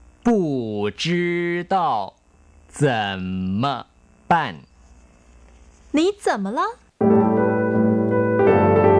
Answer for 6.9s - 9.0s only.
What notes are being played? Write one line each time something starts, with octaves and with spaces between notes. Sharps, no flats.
A2 G3 G4
A4
G4
B4
A2 G3
B4
G4
G2 D3 F3 A3 A4
A4
G4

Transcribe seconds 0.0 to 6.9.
不知道怎么办。你怎么了？